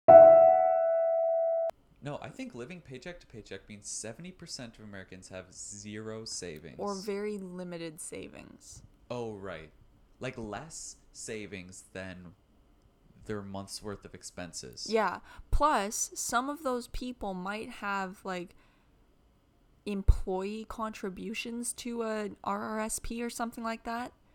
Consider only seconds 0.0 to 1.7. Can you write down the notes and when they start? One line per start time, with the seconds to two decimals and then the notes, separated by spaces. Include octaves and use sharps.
0.08 E5 F#5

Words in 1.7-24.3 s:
No, I think living paycheck to paycheck means 70% of Americans have zero savings. or very limited savings. oh, right. Like less savings than their month's worth of expenses. Yeah. Plus, some of those people might have like employee contributions to a RRSP or something like that.